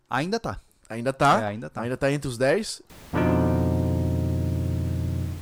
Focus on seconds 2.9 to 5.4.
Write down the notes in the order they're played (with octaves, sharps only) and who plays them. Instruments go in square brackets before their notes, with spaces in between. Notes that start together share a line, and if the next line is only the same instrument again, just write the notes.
[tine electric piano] F2 B2 D3 F3 D#4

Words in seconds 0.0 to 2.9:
Ainda tá. Ainda tá. É, ainda tá. Ainda tá entre os 10.